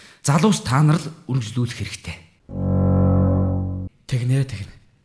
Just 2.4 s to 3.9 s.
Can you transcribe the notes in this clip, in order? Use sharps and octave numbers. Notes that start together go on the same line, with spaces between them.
F#1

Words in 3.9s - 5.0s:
Тэгнэ тэгнэ.